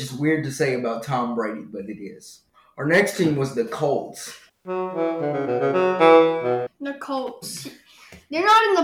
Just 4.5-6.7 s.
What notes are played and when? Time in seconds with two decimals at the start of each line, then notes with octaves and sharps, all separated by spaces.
4.68 F#3
4.94 E3
5.21 D3
5.33 C#3
5.47 B2
5.60 C#3
5.73 F#3
6.00 E3
6.43 B2